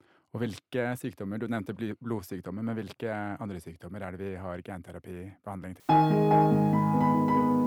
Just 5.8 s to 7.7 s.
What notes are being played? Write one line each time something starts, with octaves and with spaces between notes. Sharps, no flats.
D#3 G#5
G#3
D#3 G#5
G#2
G#2 B5
B3
B5
D#3
B5
B3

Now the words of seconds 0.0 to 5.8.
Og hvilke sykdommer, Du nevnte blodsykdommer, men hvilke andre sykdommer er det vi har genterapibehandling